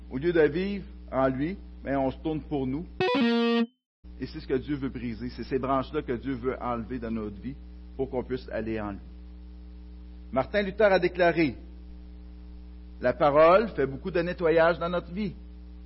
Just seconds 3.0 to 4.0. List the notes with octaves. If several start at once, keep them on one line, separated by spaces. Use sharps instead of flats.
F#4
B4
C#4
A#3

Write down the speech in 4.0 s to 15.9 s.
Et c'est ce que Dieu veut briser. C'est ces branches-là que Dieu veut enlever de notre vie pour qu'on puisse aller en lui. Martin Luther a déclaré, la parole fait beaucoup de nettoyage dans notre vie,